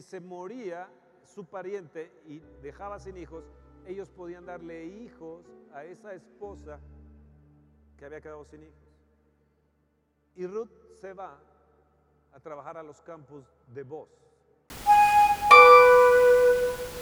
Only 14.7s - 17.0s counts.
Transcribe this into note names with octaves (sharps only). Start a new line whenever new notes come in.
G#5
B4 D6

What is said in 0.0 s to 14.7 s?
se moría su pariente y dejaba sin hijos, ellos podían darle hijos a esa esposa que había quedado sin hijos. Y Ruth se va a trabajar a los campos de Vos.